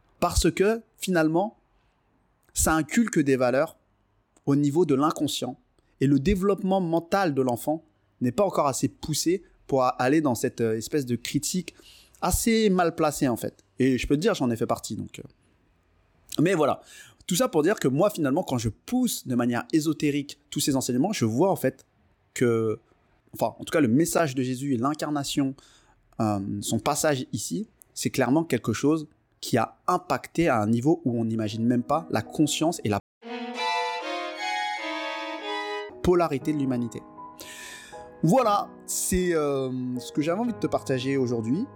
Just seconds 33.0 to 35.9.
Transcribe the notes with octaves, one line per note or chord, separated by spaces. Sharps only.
A#3 B3
B4 F5 A5 B5 D6 E6
D#4 F4 C5 C#5 D#5 F5
F#5 G#5 G#6 A#6 C7 C#7
D#4 E4 C#5 A5
D#4 G#4 B5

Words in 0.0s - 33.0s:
Parce que finalement, ça inculque des valeurs au niveau de l'inconscient. Et le développement mental de l'enfant n'est pas encore assez poussé pour aller dans cette euh, espèce de critique assez mal placée en fait. Et je peux te dire, j'en ai fait partie. Donc, euh. mais voilà, tout ça pour dire que moi finalement, quand je pousse de manière ésotérique tous ces enseignements, je vois en fait que, enfin, en tout cas, le message de Jésus et l'incarnation euh, son passage ici, c'est clairement quelque chose qui a impacté à un niveau où on n'imagine même pas la conscience et la